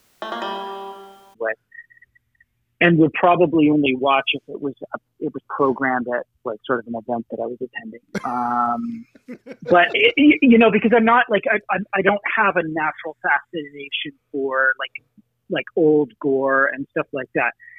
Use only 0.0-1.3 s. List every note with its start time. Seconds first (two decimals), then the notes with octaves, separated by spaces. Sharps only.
0.22 A3
0.32 A#3
0.42 G3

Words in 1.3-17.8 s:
with and would probably only watch if it was a, it was programmed at like sort of an event that I was attending. Um, but it, you know, because I'm not like I, I I don't have a natural fascination for like like old gore and stuff like that.